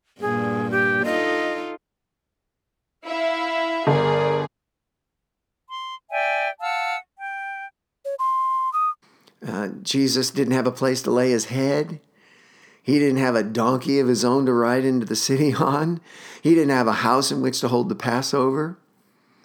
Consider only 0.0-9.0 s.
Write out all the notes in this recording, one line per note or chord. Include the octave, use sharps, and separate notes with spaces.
G2 A#2 G#4
G4
D#4 F4 A4 D#5
E4 E5 F5
G1 G#4 A#4 D5
C6
D5 E5 G5 G#5
F5 F#5 A5 E6
G5
C#5
C6
D#6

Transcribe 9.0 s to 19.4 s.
Uh, Jesus didn't have a place to lay his head. He didn't have a donkey of his own to ride into the city on. He didn't have a house in which to hold the Passover.